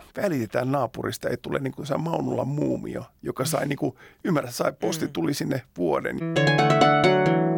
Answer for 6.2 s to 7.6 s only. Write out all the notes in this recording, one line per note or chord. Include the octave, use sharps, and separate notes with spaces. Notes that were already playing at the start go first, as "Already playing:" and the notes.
Already playing: E3
D3 C#5
G#5
A3 F#5
E5
D4 F#5
F#3 F#5
E3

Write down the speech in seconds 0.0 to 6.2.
välitetään naapurista, ei tule niin kuin se Maunulla muumio, joka sai, niin kuin, ymmärrä, sai posti mm. tuli sinne vuoden